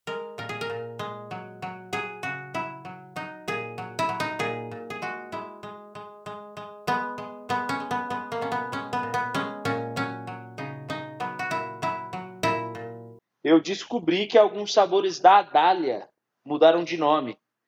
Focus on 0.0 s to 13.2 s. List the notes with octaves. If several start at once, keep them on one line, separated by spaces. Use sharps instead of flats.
G#3 A#4
A#2 A#4
G#4
A#4
A#2
G#3
F#3
F#3
F#3 G#4
C#3 F#4
F#3 E4
F#3
F#3 D#4
A#2 G#4
F#3
E4
F#3
D#4
A#2 G#4
A#2
G#4
G#3 F#4
G#3 E4
G#3
G#3
G#3
G#3
G#3 B3
G#3
G#3 B3
C#4
G#3
B3
G#3 B3
A#3
B2 C#4
B3
G#3 C#4
B3
A#2
B3
G#3 C#4
A#2 C#4
F#3 C#4
F#3
C#3 D#4
C#3 D#4
F#3 B3
F#4
A#2 E4
F#3 E4
F#3
A#2 E4
A#2